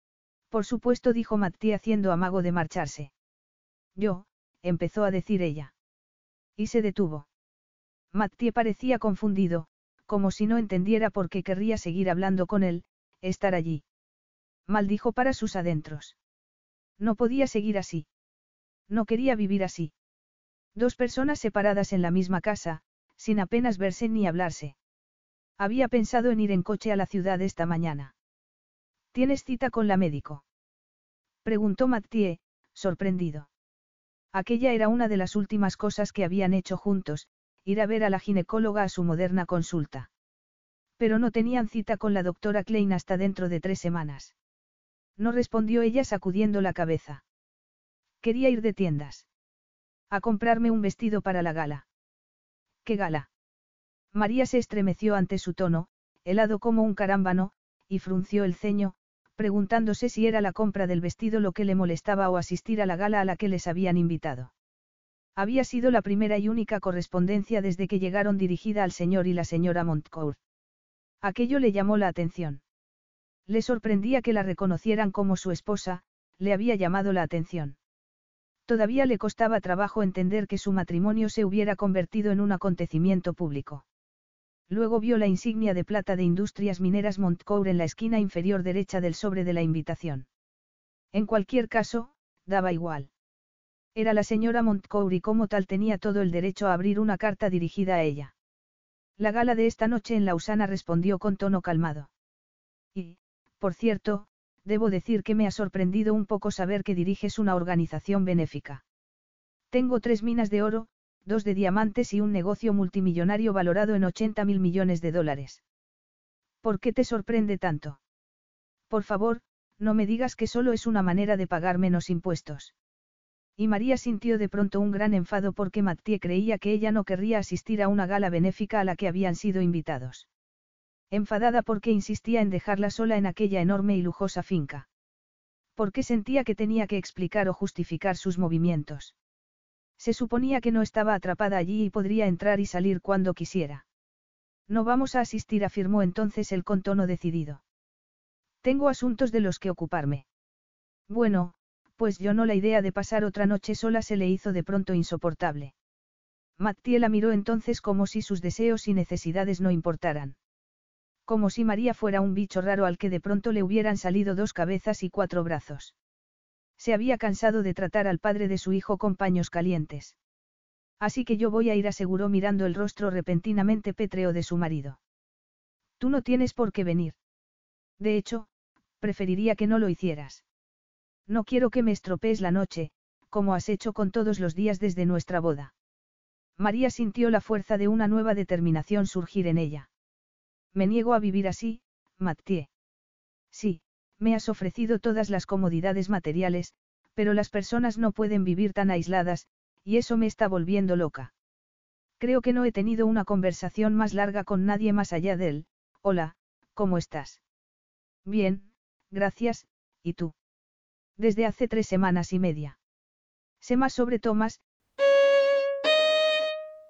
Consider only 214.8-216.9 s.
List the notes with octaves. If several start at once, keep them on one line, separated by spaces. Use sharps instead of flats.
C#5
D#5